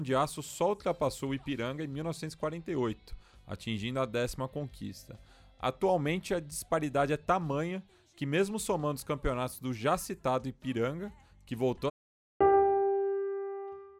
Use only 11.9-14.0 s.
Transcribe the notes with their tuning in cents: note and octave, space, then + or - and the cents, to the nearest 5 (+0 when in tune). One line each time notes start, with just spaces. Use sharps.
G4 +10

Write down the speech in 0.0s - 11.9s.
de Aço só ultrapassou o Ipiranga em 1948, atingindo a décima conquista. Atualmente, a disparidade é tamanha que, mesmo somando os campeonatos do já citado Ipiranga, que voltou